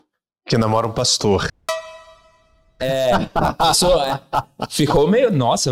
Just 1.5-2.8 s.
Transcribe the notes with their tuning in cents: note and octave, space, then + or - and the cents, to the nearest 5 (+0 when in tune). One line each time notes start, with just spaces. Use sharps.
E5 -35 B5 +15 D6 +0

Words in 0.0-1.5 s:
Que namora um pastor.